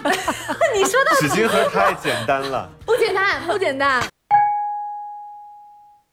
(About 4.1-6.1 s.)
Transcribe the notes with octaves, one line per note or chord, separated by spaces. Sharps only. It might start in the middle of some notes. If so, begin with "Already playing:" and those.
G#5 G#6